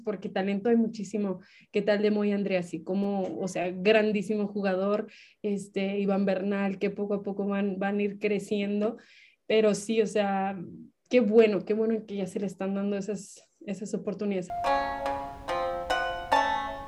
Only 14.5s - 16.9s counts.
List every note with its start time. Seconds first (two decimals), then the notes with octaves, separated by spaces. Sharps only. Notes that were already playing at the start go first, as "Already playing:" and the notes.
Already playing: F5
14.64 F#3 A3 C#4
15.06 C#3
15.48 F3 C4
15.90 F3 F#5
16.32 A3 C#4 A5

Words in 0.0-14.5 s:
porque talento hay muchísimo. ¿Qué tal de Moy Andrea? Así como, o sea, grandísimo jugador, este, Iván Bernal, que poco a poco van, van a ir creciendo. Pero sí, o sea, qué bueno, qué bueno que ya se le están dando esas, esas oportunidades